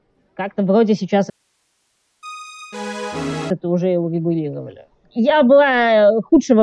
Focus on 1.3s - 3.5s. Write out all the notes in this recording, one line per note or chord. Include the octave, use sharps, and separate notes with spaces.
D#6
G#3 B4 G#5
E2 D#3 C#4 G#4 E5